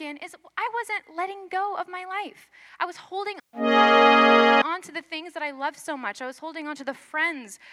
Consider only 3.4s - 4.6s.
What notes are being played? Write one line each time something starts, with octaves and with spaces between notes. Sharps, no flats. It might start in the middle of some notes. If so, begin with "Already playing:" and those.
A#3 C#4 G#4 D#5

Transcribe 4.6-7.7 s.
on to the things that I loved so much. I was holding on to the friends